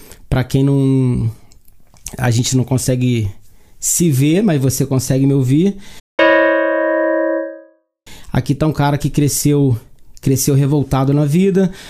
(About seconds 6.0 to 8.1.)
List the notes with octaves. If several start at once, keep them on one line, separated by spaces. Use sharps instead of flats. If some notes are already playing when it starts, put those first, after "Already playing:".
E4 C5 C#5 D#5